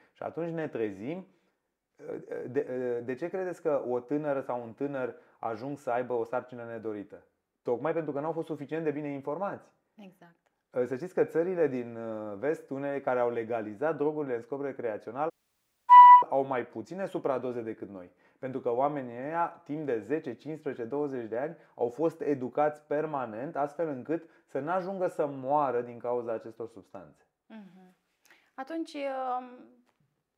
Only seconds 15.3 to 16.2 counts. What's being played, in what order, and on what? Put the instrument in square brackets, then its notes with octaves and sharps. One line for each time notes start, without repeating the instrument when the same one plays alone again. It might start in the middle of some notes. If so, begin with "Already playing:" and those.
[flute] B5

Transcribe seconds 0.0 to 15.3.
Și atunci ne trezim. De, de ce credeți că o tânără sau un tânăr ajung să aibă o sarcină nedorită? Tocmai pentru că nu au fost suficient de bine informați. Exact. Să știți că țările din uh, vest, unele care au legalizat drogurile în scop recreațional,